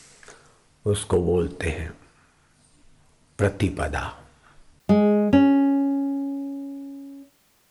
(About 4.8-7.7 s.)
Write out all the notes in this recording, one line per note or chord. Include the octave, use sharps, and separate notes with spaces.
G#3
C#4